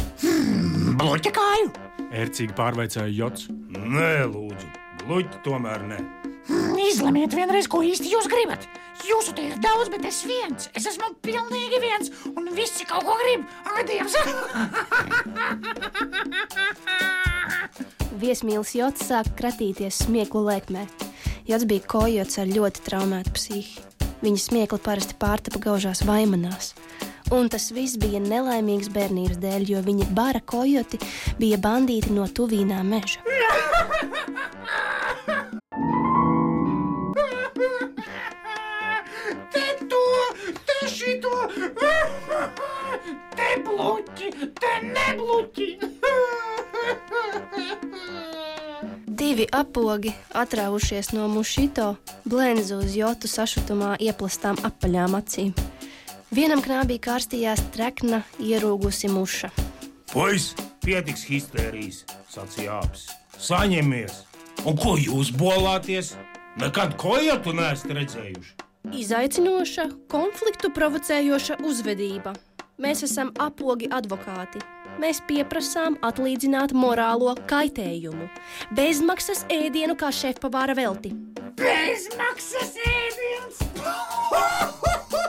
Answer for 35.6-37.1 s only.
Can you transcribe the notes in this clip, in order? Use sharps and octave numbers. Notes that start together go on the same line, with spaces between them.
D#2 C#3 E3 A5
A#5
B5
C6
D#2 C#3 E3 B5 C#6
D2 D3 F#3
D3 F#3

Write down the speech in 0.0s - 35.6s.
Bluķa kāju! Ercīgi pārveicāja Jots. Nē, lūdzu, bluķi tomēr ne. Izlemiet vienreiz, ko īsti jūs gribat. Jūsu te ir daudz, bet es viens. Es esmu pilnīgi viens, un visi kaut ko grib. Ak, Dievs! Viesmīlis Jots sāk kratīties smieklu lēkmē. Jots bija kojots ar ļoti traumētu psihi. Viņa smiekli parasti pārtapa gaužās vaimanās. Un tas viss bija nelaimīgs bērnības dēļ, jo viņa bara kojoti bija bandīti no tuvīnā meža.